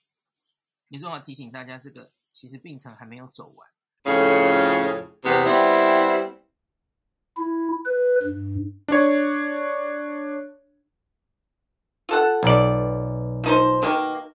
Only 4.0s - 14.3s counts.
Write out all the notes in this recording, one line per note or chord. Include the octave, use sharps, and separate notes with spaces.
F2 A2 C#3 C#4
E2 C3 B3
G3 B3 C4 E4
E4
B4
G2
D4 C#5
F4 A4 F#5
B1 D5
F3 D#4 C5
B2 D#3 A#3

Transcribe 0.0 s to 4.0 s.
你重要提醒大家，这个其实病程还没有走完。